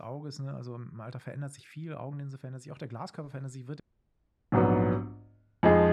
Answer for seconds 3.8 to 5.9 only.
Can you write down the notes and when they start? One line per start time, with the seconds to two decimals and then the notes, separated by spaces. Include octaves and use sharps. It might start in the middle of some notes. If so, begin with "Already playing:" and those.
4.52 A#1 G#2 F#3 B3
5.63 F2 F3 G#3 D#4 G#4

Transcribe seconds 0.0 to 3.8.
Auges. Ne? Also im Alter verändert sich viel, Augenlinse verändert sich, auch der Glaskörper verändert sich, wird